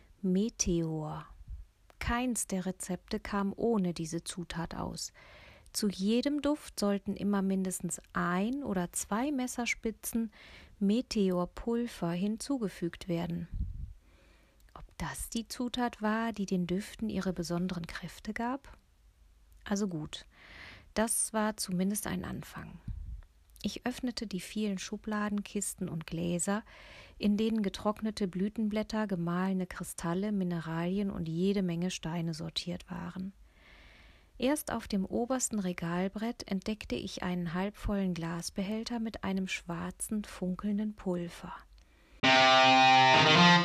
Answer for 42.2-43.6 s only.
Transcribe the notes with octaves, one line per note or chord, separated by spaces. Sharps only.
C3
D#3
D#3
F3